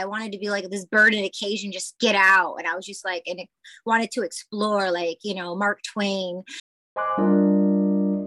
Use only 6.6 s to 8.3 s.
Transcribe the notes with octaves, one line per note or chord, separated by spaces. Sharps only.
C5 D#5 G#5 C6 D6 F#6
G3 D4 F4 A#4 D5 D#5